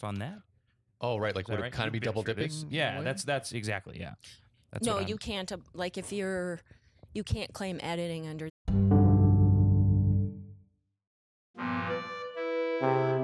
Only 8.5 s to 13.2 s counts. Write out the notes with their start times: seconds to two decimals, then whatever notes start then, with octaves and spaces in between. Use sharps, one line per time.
8.68 G2
8.91 B1 F2 D3
11.57 G2 A#2 F3 B3
11.88 B4 D5
12.36 E4
12.82 C3 G#4